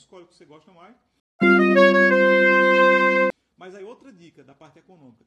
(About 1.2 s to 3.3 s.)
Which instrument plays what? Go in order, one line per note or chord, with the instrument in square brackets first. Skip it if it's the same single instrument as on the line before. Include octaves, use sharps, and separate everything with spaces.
[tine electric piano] G3 C4 F4 [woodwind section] F5
[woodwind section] D#5
C#5
C#5
C5